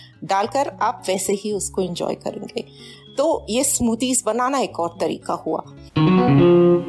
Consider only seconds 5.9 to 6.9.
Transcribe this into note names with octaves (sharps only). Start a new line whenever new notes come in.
D#3
F#3
B3
C#3
F3